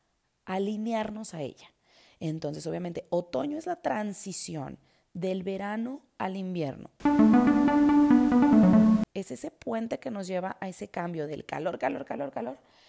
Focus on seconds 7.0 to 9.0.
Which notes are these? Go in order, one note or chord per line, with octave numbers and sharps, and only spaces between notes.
D4
A3
B3
D4
D4
D4
B3
B3
D4
A3
F#3
A3